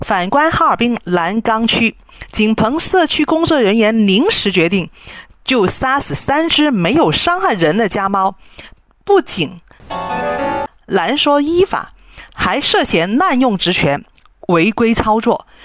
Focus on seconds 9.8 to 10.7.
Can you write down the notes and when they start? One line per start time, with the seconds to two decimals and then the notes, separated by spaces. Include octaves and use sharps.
9.90 C3 F3 F#3
10.09 D2 F3 B3 A5 D#6
10.22 G#4 D5
10.38 D#2 A2 C#4 D4 G4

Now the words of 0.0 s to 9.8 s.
反观哈尔滨蓝钢区，景鹏社区工作人员临时决定，就杀死三只没有伤害人的家猫，不仅